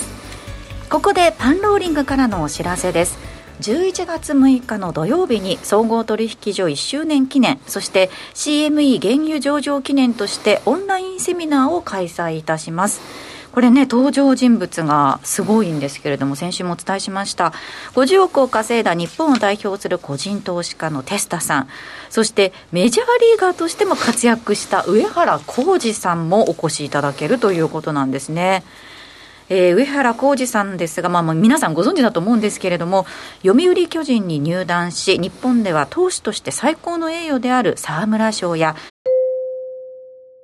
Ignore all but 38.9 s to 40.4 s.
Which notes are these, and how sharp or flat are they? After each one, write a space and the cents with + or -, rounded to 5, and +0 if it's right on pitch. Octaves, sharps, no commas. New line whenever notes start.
C5 -25